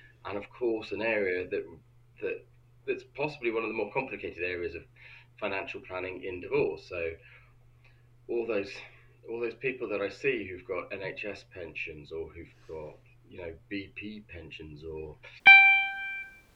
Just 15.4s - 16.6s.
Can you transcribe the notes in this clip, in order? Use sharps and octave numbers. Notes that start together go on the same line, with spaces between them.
G5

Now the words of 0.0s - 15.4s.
and of course an area that that that's possibly one of the more complicated areas of financial planning in divorce. So all those all those people that I see who've got NHS pensions or who've got you know BP pensions or